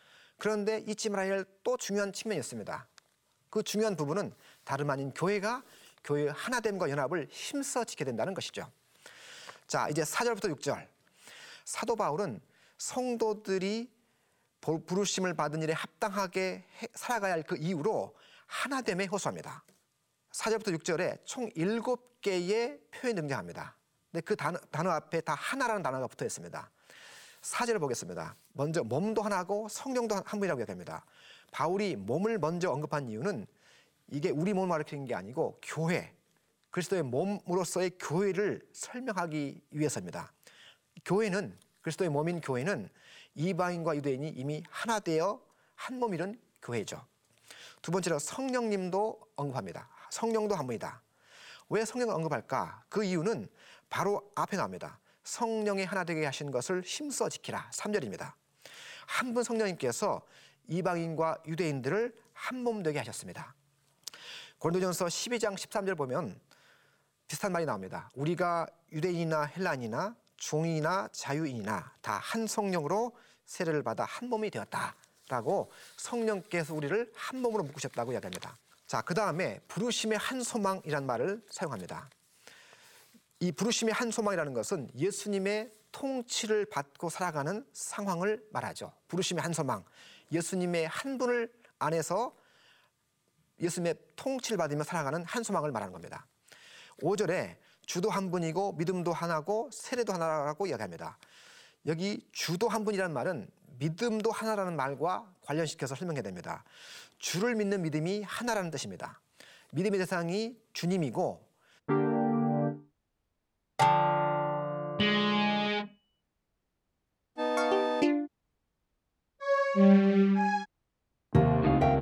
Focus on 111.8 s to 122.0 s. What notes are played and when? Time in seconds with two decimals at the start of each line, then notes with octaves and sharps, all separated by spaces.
111.88 D3 A#3 D4 G4
113.79 D3 F3 G5 A5
115.00 G#3 F#7
117.38 B3 D#4 A5
117.57 F5 C#6
117.71 G4
118.02 D4 F4
119.39 C#5
119.74 G3
120.33 G#5
121.35 D#2 C3 A#3
121.64 C#2 A2 C#3 C4 D#4 F5
121.81 A#4 E5 F5 G5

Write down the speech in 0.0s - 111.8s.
그런데 잊지 말아야 할 또 중요한 측면이 있습니다. 그 중요한 부분은 다름 아닌 교회가 교회의 하나됨과 연합을 힘써 지켜야 된다는 것이죠. 자, 이제 4절부터 6절. 사도 바울은 성도들이 부르심을 받은 일에 합당하게 살아가야 할 그 이유로 하나됨에 호소합니다. 4절부터 6절에 총 7개의 표현이 등장합니다. 근데 그 단어, 단어 앞에 다 하나라는 단어가 붙어 있습니다. 4절을 보겠습니다. 먼저 몸도 하나고 성령도 한 분이라고 얘기합니다. 바울이 몸을 먼저 언급한 이유는 이게 우리 몸을 가리키는 게 아니고 교회, 그리스도의 몸으로서의 교회를 설명하기 위해서입니다. 교회는 그리스도의 몸인 교회는 이방인과 유대인이 이미 하나 되어 한 몸이른 교회죠. 두 번째로 성령님도 언급합니다. 성령도 한 분이다. 왜 성령을 언급할까? 그 이유는 바로 앞에 나옵니다. 성령이 하나 되게 하신 것을 힘써 지키라. 3절입니다. 한 분 성령님께서 이방인과 유대인들을 한 몸 되게 하셨습니다. 고린도전서 12장 13절 보면 비슷한 말이 나옵니다. 우리가 유대인이나 헬란이나 종이나 자유인이나 다 한 성령으로 세례를 받아 한 몸이 되었다라고 성령께서 우리를 한 몸으로 묶으셨다고 이야기합니다. 자, 그 다음에 부르심의 한 소망이라는 말을 사용합니다. 이 부르심의 한 소망이라는 것은 예수님의 통치를 받고 살아가는 상황을 말하죠. 부르심의 한 소망. 예수님의 한 분을 안에서 예수님의 통치를 받으며 살아가는 한 소망을 말하는 겁니다. 5절에 주도 한 분이고 믿음도 하나고 세례도 하나라고 이야기합니다. 여기 주도 한 분이라는 말은 믿음도 하나라는 말과 관련시켜서 설명해야 됩니다. 주를 믿는 믿음이 하나라는 뜻입니다. 믿음의 대상이 주님이고